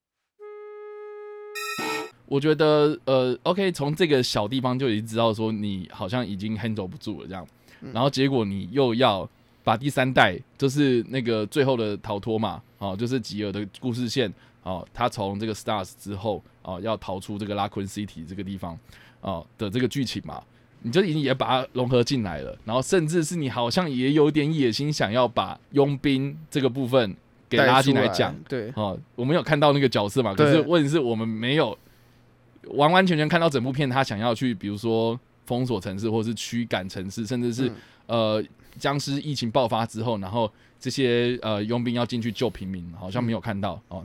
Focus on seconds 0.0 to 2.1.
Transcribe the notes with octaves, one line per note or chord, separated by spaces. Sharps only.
G#4
E6 A#6 D#7
D#4 F#4 A4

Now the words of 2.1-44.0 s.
我觉得呃，OK，从这个小地方就已经知道说你好像已经 handle 不住了这样，然后结果你又要把第三代，就是那个最后的逃脱嘛，哦，就是吉尔的故事线，哦，他从这个 Stars 之后，哦，要逃出这个拉昆 City 这个地方，哦的这个剧情嘛，你就已经也把它融合进来了，然后甚至是你好像也有点野心，想要把佣兵这个部分给拉进来讲，对，哦，我们有看到那个角色嘛，可是问题是我们没有。完完全全看到整部片，他想要去，比如说封锁城市，或者是驱赶城市，甚至是呃僵尸疫情爆发之后，然后这些呃佣兵要进去救平民，好像没有看到哦。